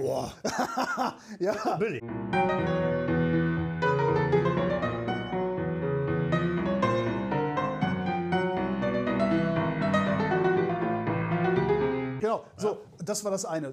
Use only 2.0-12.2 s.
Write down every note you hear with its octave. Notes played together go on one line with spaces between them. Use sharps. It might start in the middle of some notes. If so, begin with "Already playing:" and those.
Already playing: A#2
C2
F#3 G5
D#5
E2
C#5
B2
E2
E3
E2
C#3 B4
A#4
E2
A4
F3 G#4
C5
B1 C#5
D5
A#2 D#5
B1 F#5
F#3
E2
C#3
E2
F3 D#5
C2
C#5
A#2 C5
C2
D3 A#4
G#1 C5
F#2 F#5
F3 G5
F#3 F#5
C2
B2 D5
D5
C2 D#5
E5
E3
G#1
G2 E5
D#5
G#1 D5
A4
F3 F#4
F#4
A1 G4
F4
A2 F4
A1
F3 F4
F#4
D2 G4
G#4
C3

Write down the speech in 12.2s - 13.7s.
genau. So, das war das eine.